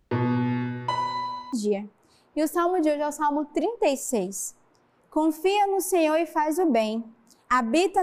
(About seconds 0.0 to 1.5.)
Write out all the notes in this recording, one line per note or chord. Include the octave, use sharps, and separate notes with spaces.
B2
B5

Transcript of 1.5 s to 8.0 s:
dia. E o salmo de hoje é o salmo 36. Confia no Senhor e faz o bem. Habita